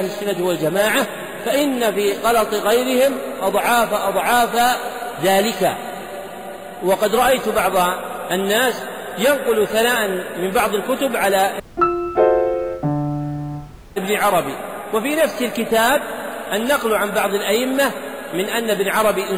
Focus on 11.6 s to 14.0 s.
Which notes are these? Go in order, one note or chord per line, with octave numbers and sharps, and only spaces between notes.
F4 E6
F4 F#4 A4 C5 D#5
D3